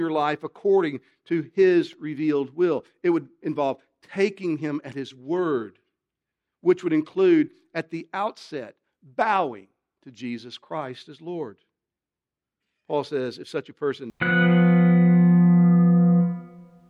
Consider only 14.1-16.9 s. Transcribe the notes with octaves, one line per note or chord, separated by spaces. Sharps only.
F3 B3 F#6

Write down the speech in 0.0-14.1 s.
your life according to his revealed will. It would involve taking him at his word, which would include at the outset bowing to Jesus Christ as Lord. Paul says if such a person